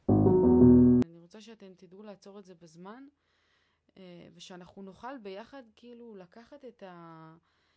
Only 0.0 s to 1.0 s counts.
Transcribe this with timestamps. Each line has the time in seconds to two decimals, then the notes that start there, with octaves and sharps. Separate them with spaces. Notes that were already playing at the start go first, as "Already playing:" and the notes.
0.08 G#1
0.26 F#3
0.43 E2
0.60 B2